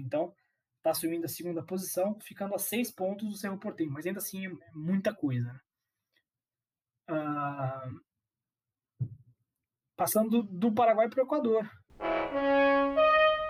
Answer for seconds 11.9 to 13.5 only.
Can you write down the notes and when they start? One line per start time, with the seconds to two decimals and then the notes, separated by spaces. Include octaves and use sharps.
12.00 G#2 B2 F3 F#3 E4
12.31 C#4
12.96 D#5